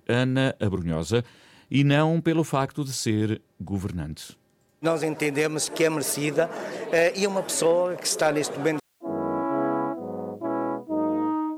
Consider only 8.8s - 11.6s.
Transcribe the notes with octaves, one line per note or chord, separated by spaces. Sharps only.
F#2 D#3 G#3 B3 C#4 E4
C#3 G#3 B3
G#2 F#3 B3
B2 G#3 B3 C#4 E4
G#2 F#3 A#3 D#4